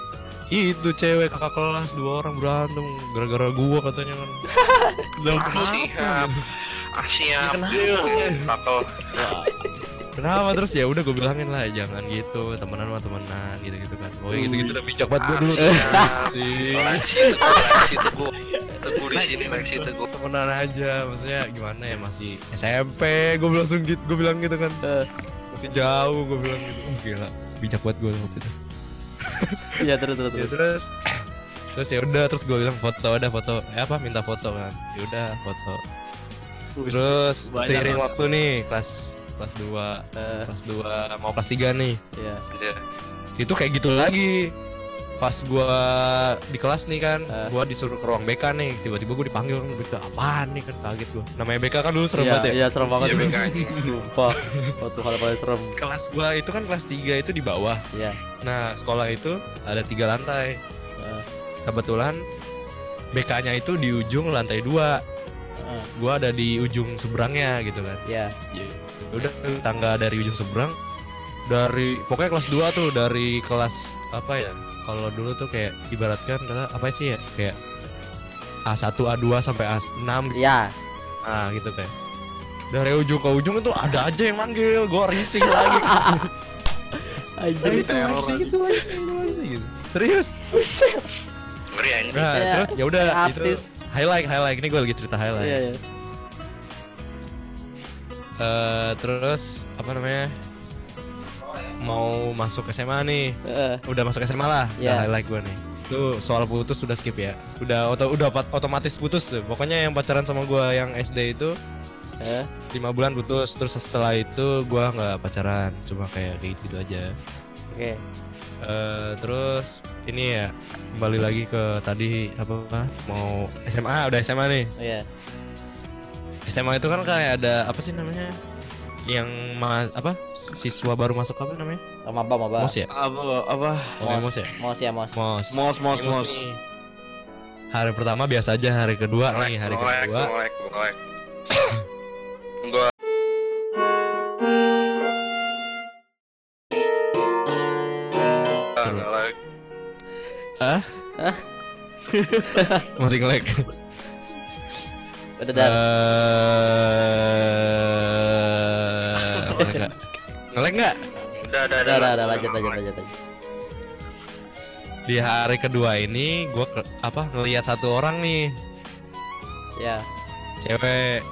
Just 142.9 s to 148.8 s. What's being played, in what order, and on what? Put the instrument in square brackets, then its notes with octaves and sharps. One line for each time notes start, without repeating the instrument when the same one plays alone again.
[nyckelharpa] A4
G#3 F#4
A#3 G4
F5
[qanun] A4 A#4 D#5 E5
F#3 A#3 F4
D3 D4 A#5
B2 D#3 F#3 D5
B4 E5 B5 C6